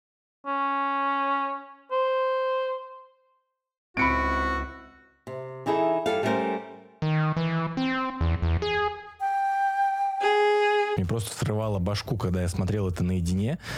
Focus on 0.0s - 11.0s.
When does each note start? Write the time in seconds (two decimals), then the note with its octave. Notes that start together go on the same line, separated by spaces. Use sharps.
0.46 C#4
1.91 C5
3.97 C#2 C4 E4 F#4 B5 C#7 D7
5.27 C3
5.66 E3 D#4 E4 G#4 A4
6.06 G2 G3 A4 F5
6.23 G3 A3 C#4 F4 A#4 C5
7.02 D#3
7.37 E3
7.77 C4
8.21 E2
8.42 E2
8.62 G#4
9.21 G5
10.21 G#4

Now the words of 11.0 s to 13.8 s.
мне просто срывало башку, когда я смотрел это наедине.